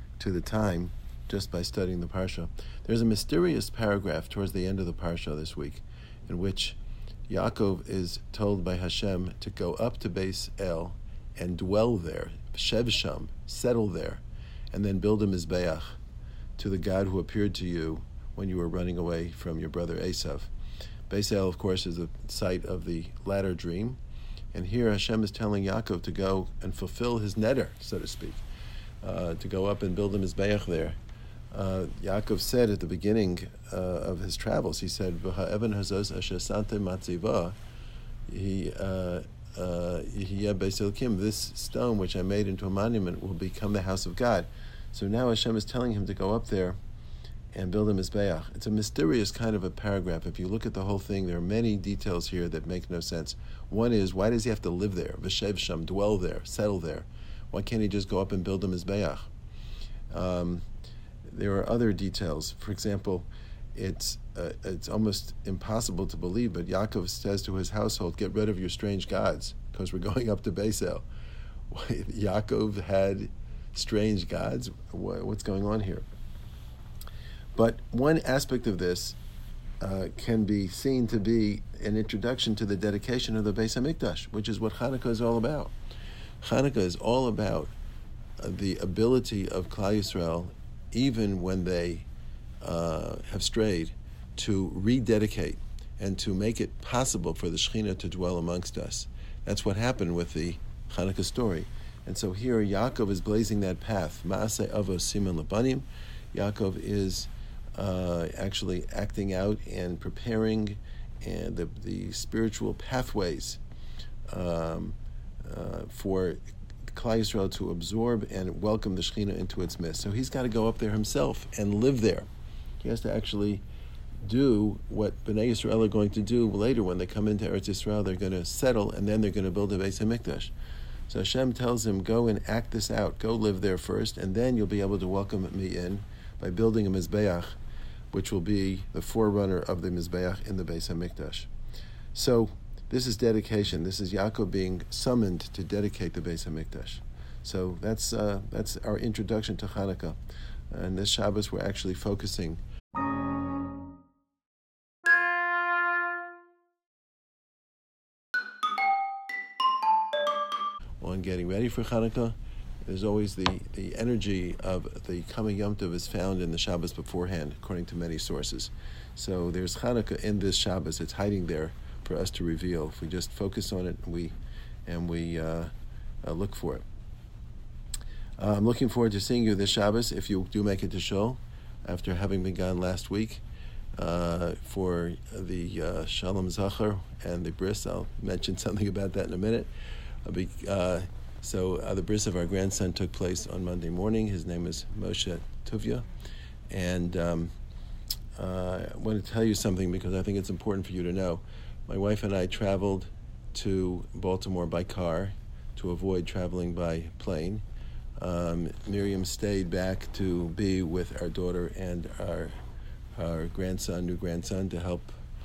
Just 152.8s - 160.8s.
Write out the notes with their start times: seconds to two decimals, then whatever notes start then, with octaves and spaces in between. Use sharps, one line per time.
152.95 F1 C#4 A#5 D#6 A#6
155.06 F4 G#6
158.34 F#6
158.63 D#6
158.78 G5
159.29 B6
159.60 C6
159.83 A5
160.13 D5
160.27 D6
160.52 D6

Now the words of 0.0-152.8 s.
to the time just by studying the parsha. There's a mysterious paragraph towards the end of the parsha this week, in which Yaakov is told by Hashem to go up to Beis El and dwell there, Shevsham, settle there, and then build a mizbeach to the God who appeared to you when you were running away from your brother Esav. Beis El, of course, is the site of the ladder dream, and here Hashem is telling Yaakov to go and fulfill his neder, so to speak, uh, to go up and build him mizbeach there. Uh, Yaakov said at the beginning uh, of his travels, he said, "V'ha'evan hazos matziva, he uh, uh, this stone which I made into a monument will become the house of God." So now Hashem is telling him to go up there and build a mizbeach. It's a mysterious kind of a paragraph. If you look at the whole thing, there are many details here that make no sense. One is, why does he have to live there? V'shev sham, dwell there, settle there. Why can't he just go up and build a mizbeach? Um, there are other details. For example, it's uh, it's almost impossible to believe, but Yaakov says to his household, "Get rid of your strange gods, because we're going up to Beis El." Yaakov had strange gods. What's going on here? But one aspect of this uh, can be seen to be an introduction to the dedication of the Beis Hamikdash, which is what Hanukkah is all about. Hanukkah is all about uh, the ability of Klal Yisrael, even when they uh, have strayed, to rededicate and to make it possible for the Shekhinah to dwell amongst us. That's what happened with the Hanukkah story. And so here Yaakov is blazing that path. Maaseh Avos Siman Labanim. Yaakov is uh, actually acting out and preparing and the, the spiritual pathways um, uh, for Klal Yisrael to absorb and welcome the Shekhinah into its midst. So he's got to go up there himself and live there. He has to actually do what Bnei Yisrael are going to do later when they come into Eretz Yisrael. They're going to settle and then they're going to build a Beis Hamikdash. So Hashem tells him, go and act this out. Go live there first, and then you'll be able to welcome me in by building a Mizbeach which will be the forerunner of the Mizbeach in the Beis Hamikdash. So this is dedication. This is Yaakov being summoned to dedicate the Beis Hamikdash. So that's uh, that's our introduction to Hanukkah. And this Shabbos, we're actually focusing